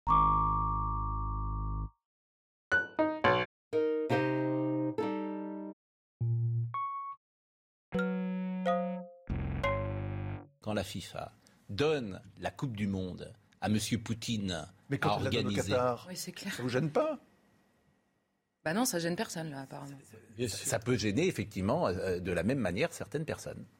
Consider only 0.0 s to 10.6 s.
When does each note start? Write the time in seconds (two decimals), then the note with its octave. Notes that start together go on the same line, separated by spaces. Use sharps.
0.07 G#1 A#5 C#6 D6
2.72 F#6
2.99 D#4
3.24 B1
3.73 D#4 A#4
4.09 C3 D#4 G4 C5 D#5
4.98 G3 D#4 A4
6.21 A#2
6.74 C#6
7.94 F#3 B4 F6
8.66 C5 F5 D#6
9.29 F1 C2
9.64 G1 C#5 C6 C7